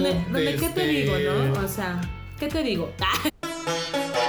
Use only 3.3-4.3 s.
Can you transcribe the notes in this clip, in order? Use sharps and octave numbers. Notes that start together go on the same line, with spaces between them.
E4
E3
C#4
A#2 B3